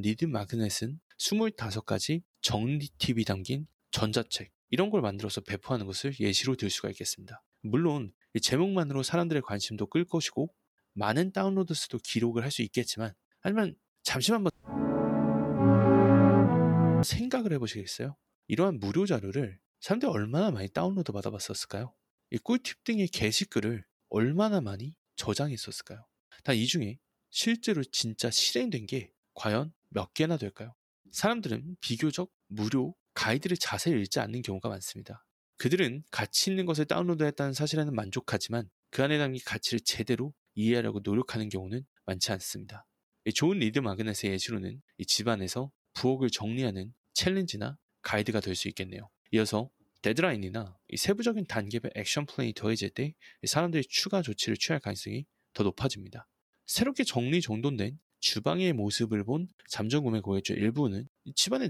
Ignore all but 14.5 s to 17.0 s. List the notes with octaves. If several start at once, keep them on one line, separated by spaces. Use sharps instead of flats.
E2 D3 A3 C#4
A2 G3 C#4
A2 E3 B3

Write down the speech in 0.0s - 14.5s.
lead magnet은 25가지 정리 팁이 담긴 전자책 이런 걸 만들어서 배포하는 것을 예시로 들 수가 있겠습니다. 물론 제목만으로 사람들의 관심도 끌 것이고 많은 다운로드 수도 기록을 할수 있겠지만 하지만 잠시만 한번